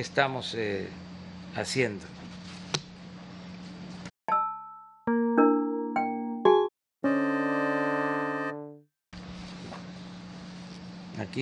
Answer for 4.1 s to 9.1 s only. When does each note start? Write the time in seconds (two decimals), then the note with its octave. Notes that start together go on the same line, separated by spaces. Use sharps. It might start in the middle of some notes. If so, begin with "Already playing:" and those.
4.28 A5 E6
5.07 A#3
5.38 D4 E4 A#4
5.96 G5
6.45 F#4 G#4 G#5 A5
7.04 D3 C#4 C5 D5 D#5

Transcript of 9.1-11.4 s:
Aquí